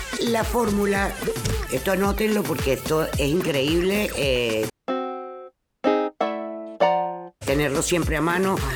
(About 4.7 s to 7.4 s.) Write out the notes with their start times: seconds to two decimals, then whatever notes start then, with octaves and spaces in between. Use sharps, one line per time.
4.88 C4 F#4
5.84 C4 D#4 G#4
6.20 A3 E4 D5 E5 F#5
6.80 F3 D5 F#5 A#5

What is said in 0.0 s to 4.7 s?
la fórmula, esto anótenlo porque esto es increíble eh,